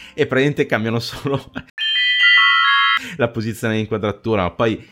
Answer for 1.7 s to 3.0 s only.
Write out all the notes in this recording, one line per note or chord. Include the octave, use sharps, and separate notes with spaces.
A6 D#7 F7 G7
A6 B6
F6 A#6 B6 F7 F#7
C#6 E6 B6
G#6 C7